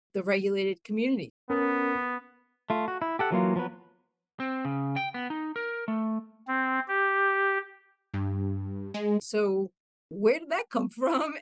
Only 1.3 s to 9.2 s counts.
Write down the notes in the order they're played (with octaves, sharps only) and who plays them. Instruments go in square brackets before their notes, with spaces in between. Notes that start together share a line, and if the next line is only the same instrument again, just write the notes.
[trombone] B3 [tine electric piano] C#4 A#4
[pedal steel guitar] A3 F4
F#4
E4
G4 A4 F#5
E3 F#3 A#3 F4
F3 F#3 B3 B4
[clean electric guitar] C4
C#3
G5
B3
D#4
A#4
A3
[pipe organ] C4
G4
[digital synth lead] G2
G#3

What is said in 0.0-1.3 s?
the regulated community.